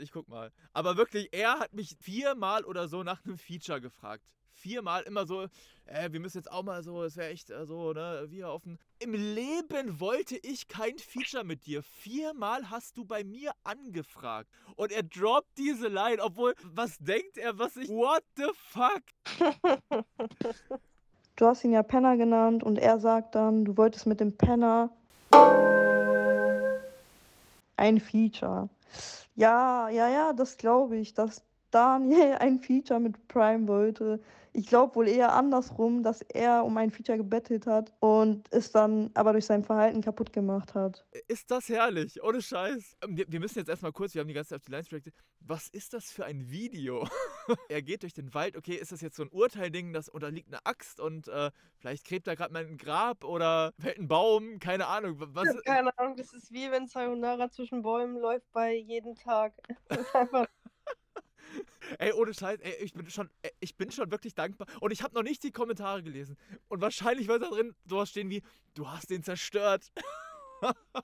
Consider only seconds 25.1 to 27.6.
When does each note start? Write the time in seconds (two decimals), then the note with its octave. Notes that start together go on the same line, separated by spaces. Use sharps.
25.33 E3 G#3 C#4 D4 C5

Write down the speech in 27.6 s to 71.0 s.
ein Feature. Ja, ja, ja, das glaube ich, dass Daniel ein Feature mit Prime wollte. Ich glaube wohl eher andersrum, dass er um ein Feature gebettelt hat und es dann aber durch sein Verhalten kaputt gemacht hat. Ist das herrlich, ohne Scheiß. Ähm, Wir, wir müssen jetzt erstmal kurz, wir haben die ganze Zeit auf die Lines reacted. Was ist das für ein Video? er geht durch den Wald, okay, ist das jetzt so ein Urteilding, das und da liegt eine Axt und äh, vielleicht gräbt da gerade mal ein Grab oder fällt ein Baum, keine Ahnung. wa- Was, Keine Ahnung, das ist wie wenn Sayonara zwischen Bäumen läuft bei jeden Tag. Das ist einfach ey, ohne Scheiß, ey, ich bin schon, ey, ich bin schon wirklich dankbar. Und ich habe noch nicht die Kommentare gelesen. Und wahrscheinlich wird da drin sowas stehen wie, du hast den zerstört.